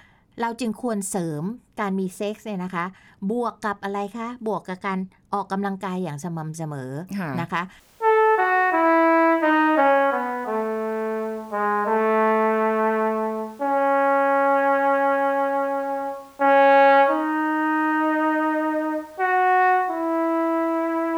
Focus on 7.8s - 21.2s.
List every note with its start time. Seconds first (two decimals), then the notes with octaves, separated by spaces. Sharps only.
8.02 A4
8.38 F#4
8.72 E4
9.42 D#4
9.77 C#4
10.12 B3
10.47 A3
11.52 G#3
11.86 A3
13.61 C#4
16.41 C#4
17.10 D#4
19.19 F#4
19.90 E4